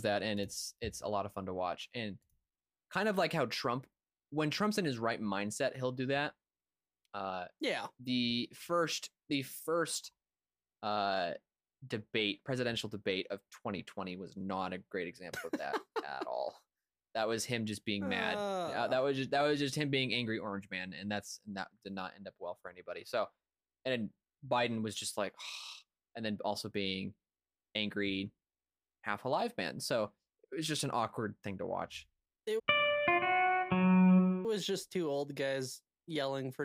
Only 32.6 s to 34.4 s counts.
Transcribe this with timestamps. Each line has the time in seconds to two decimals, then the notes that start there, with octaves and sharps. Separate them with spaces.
32.69 D5
33.08 F4
33.22 F#4
33.72 F#3